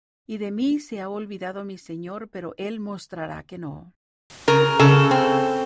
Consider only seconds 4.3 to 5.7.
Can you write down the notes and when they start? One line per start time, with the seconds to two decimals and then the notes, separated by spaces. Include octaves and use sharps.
4.48 C#3 A#4
4.79 C#3 A4
5.11 C4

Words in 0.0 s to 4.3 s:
y de mí se ha olvidado mi Señor, pero Él mostrará que no.